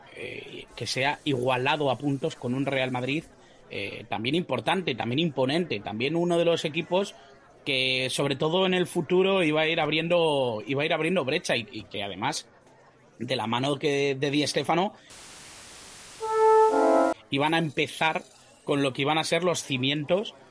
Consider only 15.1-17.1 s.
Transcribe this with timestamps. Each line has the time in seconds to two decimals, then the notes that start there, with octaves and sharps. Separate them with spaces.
16.23 A4
16.71 C4 C#4 E4 E5 F5